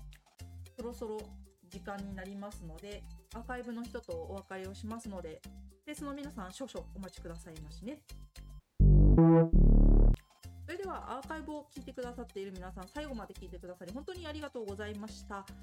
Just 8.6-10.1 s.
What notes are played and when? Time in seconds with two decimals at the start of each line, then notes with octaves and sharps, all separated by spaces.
8.80 G1
9.18 E3
9.53 D1